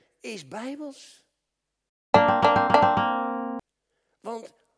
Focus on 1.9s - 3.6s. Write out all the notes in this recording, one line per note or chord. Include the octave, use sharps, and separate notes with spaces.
A#3 D4
C4
A#3 D4
C4
A#3 D4
C4
A#3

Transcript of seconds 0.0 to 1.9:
is bijbels.